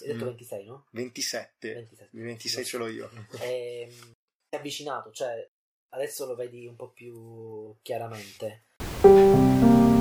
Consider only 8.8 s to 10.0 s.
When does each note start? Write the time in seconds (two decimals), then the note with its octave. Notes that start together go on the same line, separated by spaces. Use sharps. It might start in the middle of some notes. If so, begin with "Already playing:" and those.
9.04 G3 G4
9.33 C3
9.62 A#3